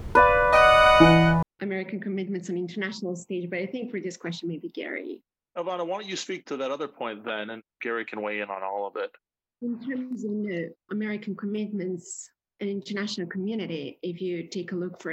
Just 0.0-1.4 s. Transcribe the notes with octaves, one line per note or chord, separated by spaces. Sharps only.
B4 D5 F5
D#5 F#5
E3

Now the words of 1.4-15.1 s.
American commitments on international stage, but I think for this question, maybe Gary. Ivana, why don't you speak to that other point then, and Gary can weigh in on all of it. In terms of the American commitments and international community, if you take a look, for